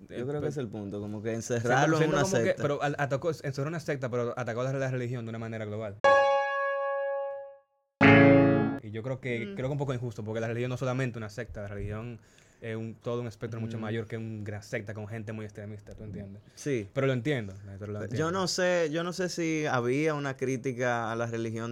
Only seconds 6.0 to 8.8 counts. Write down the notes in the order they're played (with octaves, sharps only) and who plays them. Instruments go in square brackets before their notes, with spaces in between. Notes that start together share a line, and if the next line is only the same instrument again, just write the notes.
[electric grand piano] C#5 G#5
[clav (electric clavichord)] A1 A2 C#3 [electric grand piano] C#4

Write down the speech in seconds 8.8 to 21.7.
Y yo creo que, creo que un poco injusto, porque la religión no es solamente una secta, la religión es un, todo un espectro mucho mayor que una gran secta con gente muy extremista, ¿tú entiendes? sí. Pero lo entiendo. pero lo Yo no sé, yo no sé si había una crítica a la religión